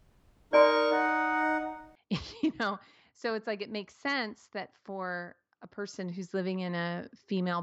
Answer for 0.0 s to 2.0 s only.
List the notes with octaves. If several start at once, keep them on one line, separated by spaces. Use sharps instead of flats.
D#4 A#4 D5 G#5 C6 C#6
D#4 D#5 F#5